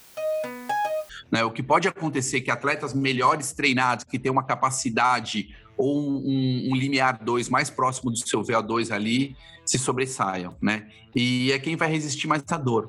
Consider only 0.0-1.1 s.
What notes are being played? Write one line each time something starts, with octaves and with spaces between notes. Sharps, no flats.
D#5
B3
G#5
D#5